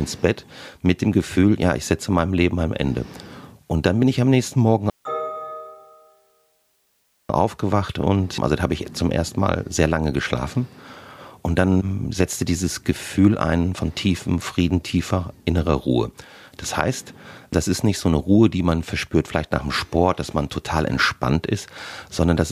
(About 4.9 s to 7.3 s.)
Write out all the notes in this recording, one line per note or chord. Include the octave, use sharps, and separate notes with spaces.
G4 A#4 D#5 G5 D#6 E6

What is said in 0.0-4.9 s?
ins Bett mit dem Gefühl, ja, ich setze meinem Leben ein Ende. Und dann bin ich am nächsten Morgen